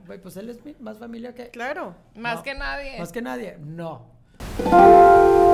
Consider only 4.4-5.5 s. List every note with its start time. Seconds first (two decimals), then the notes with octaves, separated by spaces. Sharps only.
4.59 B4
4.66 A5
4.72 F4
4.78 G4
4.85 A4